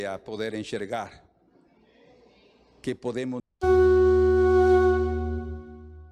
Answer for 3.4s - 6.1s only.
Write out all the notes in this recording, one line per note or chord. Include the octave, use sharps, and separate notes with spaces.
D#2 F#4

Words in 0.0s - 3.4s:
a poder enxergar que podemos